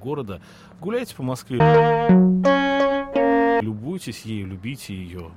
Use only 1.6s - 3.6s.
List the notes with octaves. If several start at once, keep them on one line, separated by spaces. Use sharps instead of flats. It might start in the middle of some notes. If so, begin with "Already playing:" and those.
Already playing: D#3 A#3
A#4
F#3
C#4 C#5
C#5
A#3 C#4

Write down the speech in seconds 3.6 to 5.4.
любуйтесь ею, любите ее.